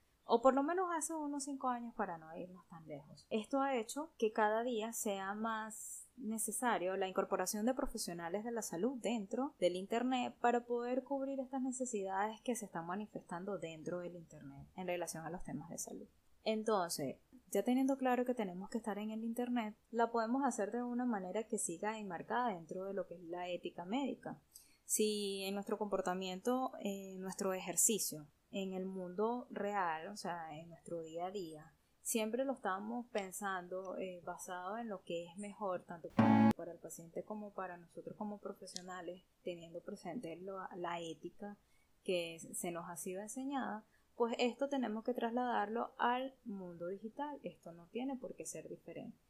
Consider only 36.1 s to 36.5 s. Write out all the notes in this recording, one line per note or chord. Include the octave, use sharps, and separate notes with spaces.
A2 C#4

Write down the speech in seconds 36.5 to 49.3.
para el paciente como para nosotros como profesionales, teniendo presente la ética que se nos ha sido enseñada, pues esto tenemos que trasladarlo al mundo digital. Esto no tiene por qué ser diferente.